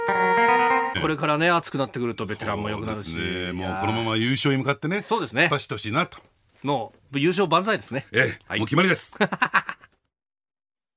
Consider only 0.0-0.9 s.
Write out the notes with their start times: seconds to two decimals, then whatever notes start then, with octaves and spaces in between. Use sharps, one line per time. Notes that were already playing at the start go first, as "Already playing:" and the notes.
Already playing: A#4
0.08 G3
0.15 F#3
0.37 A#3
0.48 B3
0.59 B3
0.70 C4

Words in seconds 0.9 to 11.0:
で、これからね、熱くなってくるとベテランも良くなるし。ね、もうこのまま優勝に向かってね、そうですね。突してほしいなと。もう、優勝万歳ですね。ええ、はい、もう決まりです。